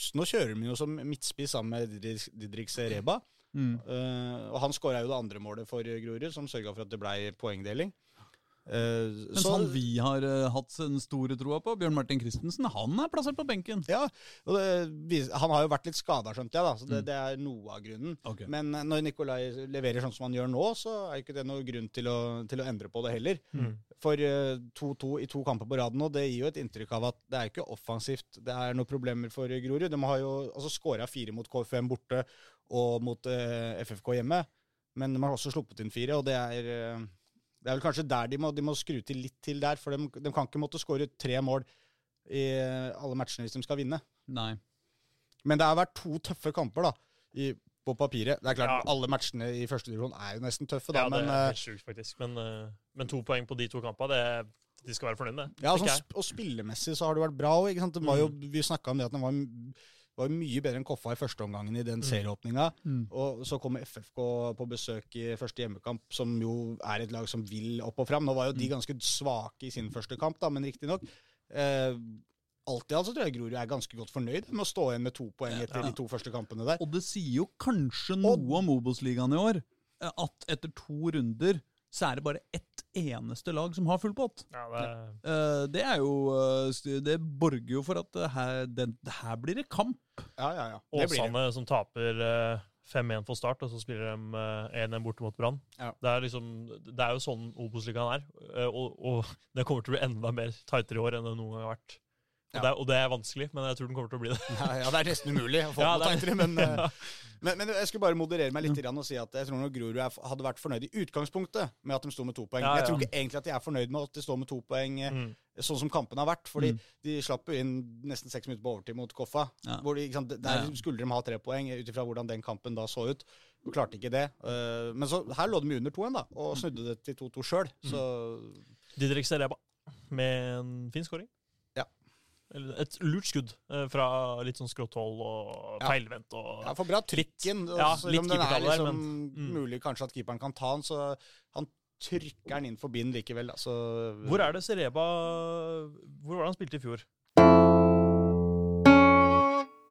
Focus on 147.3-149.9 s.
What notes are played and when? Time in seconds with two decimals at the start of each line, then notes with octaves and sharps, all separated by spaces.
147.37 F2 E4
148.86 C#4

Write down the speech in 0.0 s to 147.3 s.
nå kjører de jo som midtspiss sammen med Didrik- Sereba. Mm. Uh, og han skåra jo det andre målet for Grorud, som sørga for at det blei poengdeling. Eh, Mens så- han vi har uh, hatt den store troa på, Bjørn Martin Christensen, han er plassert på benken. Ja, og det, Han har jo vært litt skada, skjønte jeg, da, så det, det er noe av grunnen. Okay. Men eh, når Nikolai leverer sånn som han gjør nå, så er ikke det noe grunn til å, til å endre på det heller. For eh, 2-2 i to kamper på rad nå, det gir jo et inntrykk av at det er ikke offensivt. Det er noen problemer for Grorud. De har jo altså skåra fire mot KFM borte og mot FFK hjemme, men de har også sluppet inn fire, og det er det er vel kanskje der de må, de må skru til litt til der, for de, de kan ikke måtte skåre tre mål i alle matchene hvis de skal vinne. Nei. Men det har vært to tøffe kamper da, i, på papiret. Det er klart, Ja. Alle matchene i første divisjon er jo nesten tøffe, da, Ja, det men er eh, helt sjukt, faktisk. Men, eh, men to poeng på de to kampene, det, de skal være fornøyd med. ja, sånn, sp- og spillemessig så har det vært bra òg. Vi snakka om det at den var, var mye bedre enn Koffa i første omgangen i den serieåpninga. Og så kommer FFK på besøk i første hjemmekamp, som jo er et lag som vil opp og fram. Nå var jo de ganske svake i sin første kamp, da, men riktignok. Eh, alt i alt så tror jeg Grorud er ganske godt fornøyd med å stå igjen med to poeng etter de to første kampene der. Og det sier jo kanskje noe om Obos-ligaen i år, eh, at etter to runder så er det bare ett eneste lag som har full pott. Ja, det, Eh, Det er jo eh, Det borger jo for at her, den, det her blir det kamp. Ja, ja, ja. Det blir det. Åsane som taper eh, 5-1 for start, og så spiller de eh, 1-1 borte mot Brann. Ja. Det, er liksom, det er jo sånn Obos-ligaen er. eh, Og, og det kommer til å bli enda mer tightere i år enn det noen gang har vært. Og, det, er, og det er vanskelig, men jeg tror den kommer til å bli det. Ja, ja, det er nesten umulig å få Ja, på det er- men, eh, men, men jeg skulle bare moderere meg litt grann og si at jeg tror Grorud hadde vært fornøyd i utgangspunktet med at de sto med to poeng. Ja, ja. Jeg tror ikke egentlig at de er fornøyd med at de står med to poeng eh, Mm. sånn som kampen har vært. Fordi de slapp jo inn nesten seks minutter på overtid mot Koffa. Ja. Hvor de, sant, der skulle de ha tre poeng ut ifra hvordan den kampen da så ut. De klarte ikke det. Uh, Men så, her lå de under 2-1 da, og snudde det til 2-2 sjøl. Så Didrik Sereba med en fin skåring. Eller et lurt skudd eh, fra litt sånn skrått hold og Ja. feilvendt. Og, Ja, for bra trikken. Litt, Ja, litt om den er liksom der, men- mm. mulig kanskje at keeperen kan ta den, så han trykker den inn forbi den likevel. Altså, Hvor er det Sereba Hvor var det han spilte i fjor?